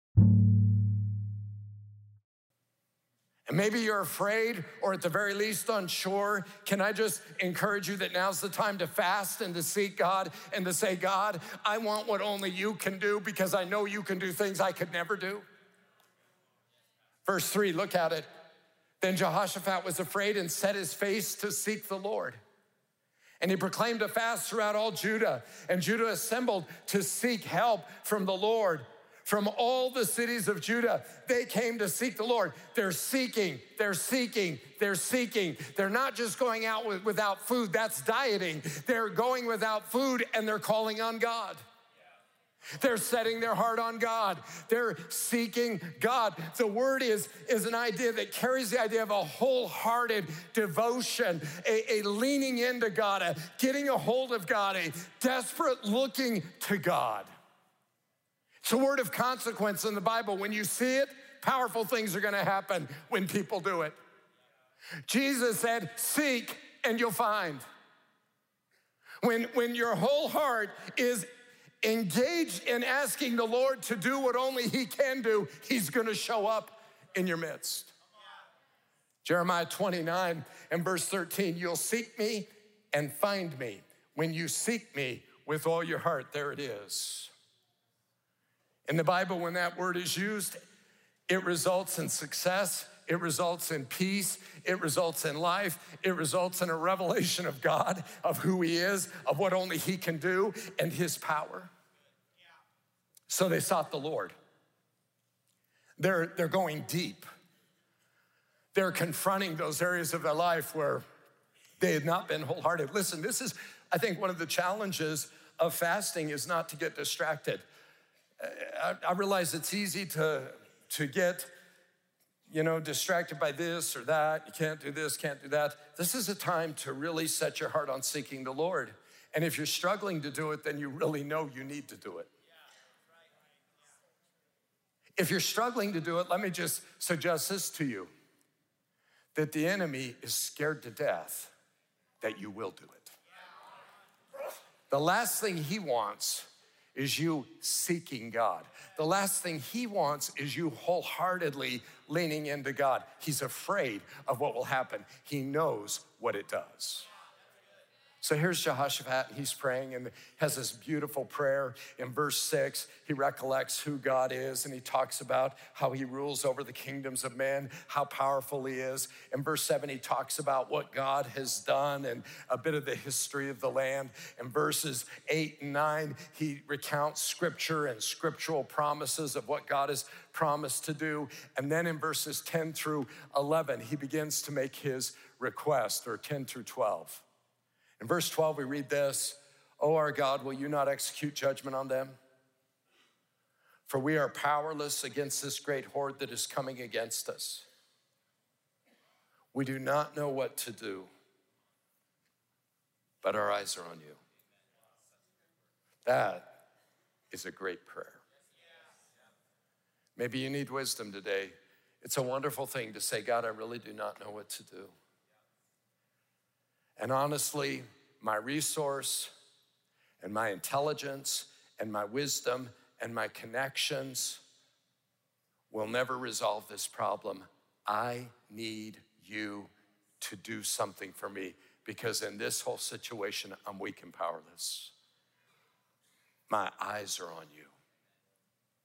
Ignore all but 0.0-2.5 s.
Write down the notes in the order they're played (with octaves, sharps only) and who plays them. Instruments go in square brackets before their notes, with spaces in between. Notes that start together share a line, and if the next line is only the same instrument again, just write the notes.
[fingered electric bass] G#2 F#3 A3